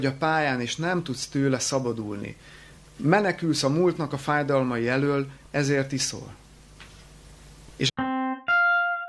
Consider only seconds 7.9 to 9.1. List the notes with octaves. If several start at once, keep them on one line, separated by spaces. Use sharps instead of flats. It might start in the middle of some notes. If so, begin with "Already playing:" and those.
C4
F5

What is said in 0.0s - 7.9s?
a pályán, és nem tudsz tőle szabadulni. Menekülsz a múltnak a fájdalmai elől, ezért iszol. És